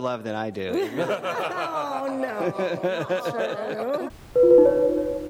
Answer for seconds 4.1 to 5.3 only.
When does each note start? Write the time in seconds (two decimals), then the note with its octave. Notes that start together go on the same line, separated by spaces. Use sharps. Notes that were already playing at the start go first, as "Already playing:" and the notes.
4.36 B4
4.43 F4
4.51 B4
4.58 D#4
4.65 C#5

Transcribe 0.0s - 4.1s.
love than I do. Oh no! We'll